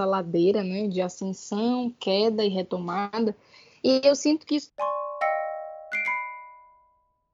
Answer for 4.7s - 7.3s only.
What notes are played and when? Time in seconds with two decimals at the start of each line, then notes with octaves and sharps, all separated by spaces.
4.78 D5 G#5 C6 C#6
5.21 D#5 F5 G5 E6 A#6 C#7
5.92 F#6 C7 D7
6.05 B5 C7 C#7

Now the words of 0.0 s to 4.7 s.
ladeira né? de ascensão, queda e retomada. E eu sinto que isso